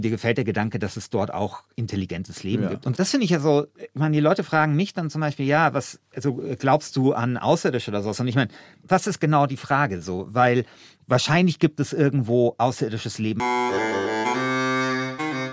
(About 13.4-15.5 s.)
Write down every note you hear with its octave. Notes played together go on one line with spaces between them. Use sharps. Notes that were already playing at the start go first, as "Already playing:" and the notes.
Already playing: B2
G2
A2
G2
A2
B2
C3
D#3
C3